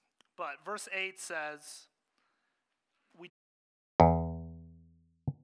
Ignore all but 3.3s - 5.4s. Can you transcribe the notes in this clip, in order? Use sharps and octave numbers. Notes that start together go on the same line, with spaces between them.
E2